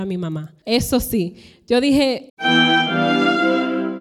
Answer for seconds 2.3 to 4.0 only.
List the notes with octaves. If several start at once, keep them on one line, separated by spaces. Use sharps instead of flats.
E3 B3 E4 G5
E3 G3 B3 D4 F5
G3 C4 E4